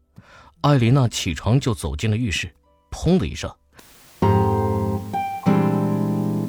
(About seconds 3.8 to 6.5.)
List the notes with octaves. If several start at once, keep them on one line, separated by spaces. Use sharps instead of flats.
F2 G#2 G4 C5 A#5
G5
A#2 E3 G3 G#3 C4 D4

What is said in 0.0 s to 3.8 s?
艾琳娜起床就走进了浴室，砰的一声，